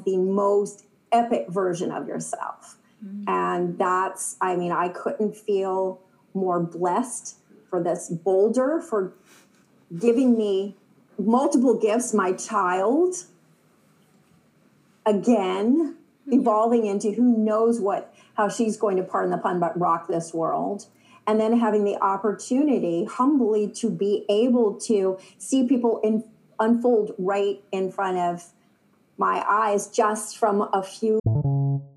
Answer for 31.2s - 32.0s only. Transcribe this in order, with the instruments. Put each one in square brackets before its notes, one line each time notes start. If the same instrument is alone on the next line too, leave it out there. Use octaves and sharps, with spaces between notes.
[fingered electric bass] A2
D3
C#3